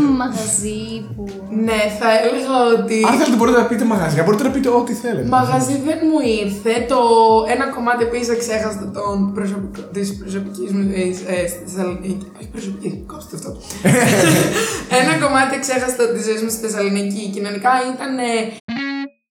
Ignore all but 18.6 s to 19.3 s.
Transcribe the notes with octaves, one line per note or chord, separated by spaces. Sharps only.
A#3
C#4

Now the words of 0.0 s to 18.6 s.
μαγαζί που. Ναι, θα έλεγα ότι. Αν θέλετε μπορείτε να πείτε μαγαζιά, μπορείτε να πείτε ό,τι θέλετε. Μαγαζί δεν μου ήρθε. Το ένα κομμάτι επίση εξέχασα τον προσωπικό, της προσωπικής μου ζωή ε, στη Θεσσαλονίκη. Όχι προσωπικής, κόψτε αυτό. ένα κομμάτι εξέχασα της ζωής μου στη Θεσσαλονίκη. Κοινωνικά ήταν ε,